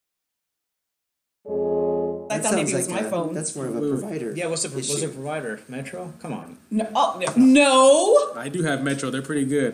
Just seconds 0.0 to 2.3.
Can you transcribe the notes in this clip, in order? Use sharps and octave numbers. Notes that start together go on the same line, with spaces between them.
F2 G#3 G#4 C#5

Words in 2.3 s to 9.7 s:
I that thought maybe it was like my a- phone. That's more of a Wait, wait. provider. yeah. What's the what's issue. the provider? Metro. Come on. no, oh, no. I do have Metro. They're pretty good.